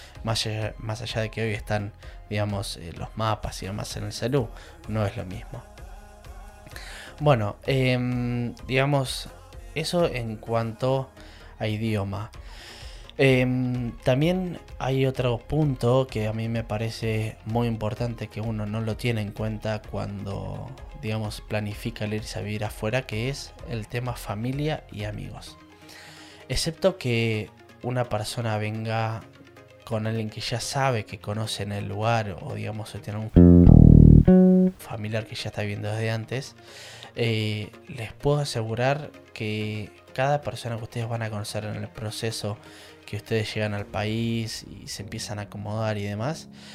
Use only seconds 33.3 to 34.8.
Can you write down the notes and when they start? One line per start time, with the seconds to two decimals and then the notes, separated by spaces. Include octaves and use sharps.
33.36 F2
33.67 D#1
34.28 F#3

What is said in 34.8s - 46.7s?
familiar que ya está viviendo desde antes, eh, les puedo asegurar que cada persona que ustedes van a conocer en el proceso que ustedes llegan al país y se empiezan a acomodar y demás,